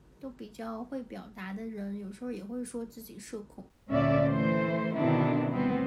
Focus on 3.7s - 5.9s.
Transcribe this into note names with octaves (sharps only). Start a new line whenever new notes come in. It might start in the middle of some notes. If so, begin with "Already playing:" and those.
D2 A#2 D3 C#4 D5 E5
E3 A3 C5
B2 D3 D#3 C4 D4 E4
D2 G3 B3 C4